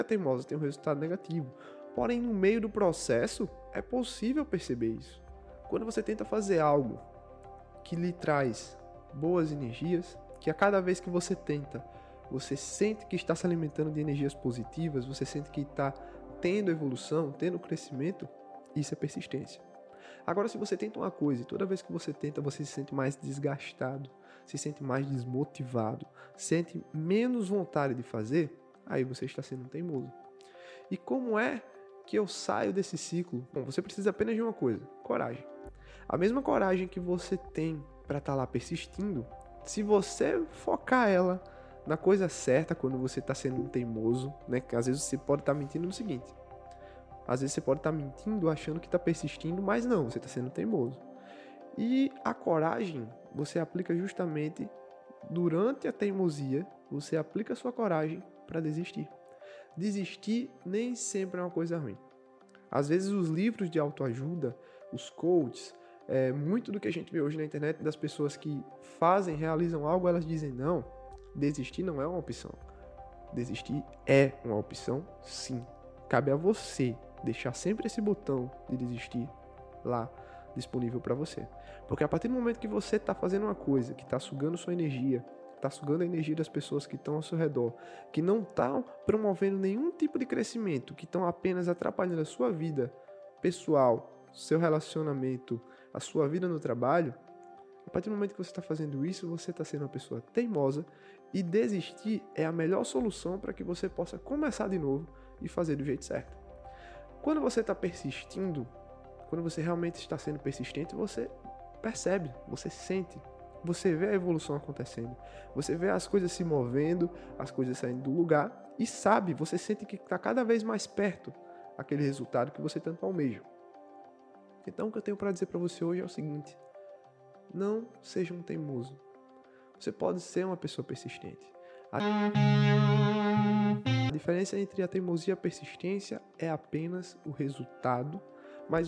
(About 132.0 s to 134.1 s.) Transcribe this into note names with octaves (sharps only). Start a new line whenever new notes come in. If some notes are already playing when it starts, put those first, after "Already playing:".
Already playing: G#3
C#3 G#3
C3
A#2 C4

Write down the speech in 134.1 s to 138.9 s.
diferença entre a teimosia e a persistência é apenas o resultado mas